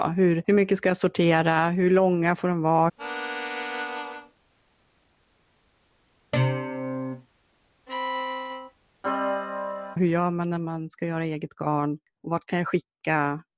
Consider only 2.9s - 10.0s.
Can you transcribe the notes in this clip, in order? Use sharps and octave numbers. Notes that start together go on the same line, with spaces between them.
A#3 B3 D4
C3 D4
C4 B5
G3 C4 D5 D#5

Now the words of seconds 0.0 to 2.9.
Hur, hur mycket ska jag sortera? Hur långa får de vara?